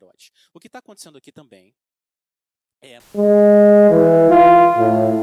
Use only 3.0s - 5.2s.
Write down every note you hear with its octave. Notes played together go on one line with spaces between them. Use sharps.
G#3
E3
F4
A2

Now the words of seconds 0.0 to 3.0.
Herodes. O que está acontecendo aqui também é